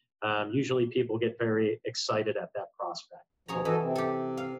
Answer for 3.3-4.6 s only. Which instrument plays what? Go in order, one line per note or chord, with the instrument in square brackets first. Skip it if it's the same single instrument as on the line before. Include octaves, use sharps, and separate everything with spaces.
[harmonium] D#2 B2 F3 [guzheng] G#4 C#5 A#5
[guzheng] E3 [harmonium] F#4 A4 D#5
[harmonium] C3
[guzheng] G4 A4
F5